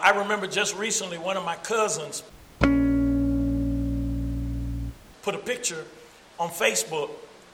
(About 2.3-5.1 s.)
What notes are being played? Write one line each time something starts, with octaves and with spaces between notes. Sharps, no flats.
A#1 D3 C#4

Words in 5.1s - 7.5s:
put a picture on Facebook,